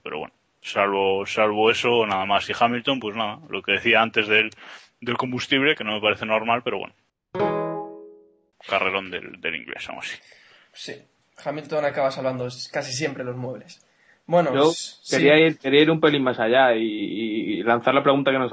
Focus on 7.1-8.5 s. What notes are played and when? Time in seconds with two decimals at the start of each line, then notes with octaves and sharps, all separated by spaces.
7.35 E3 F#3 G#3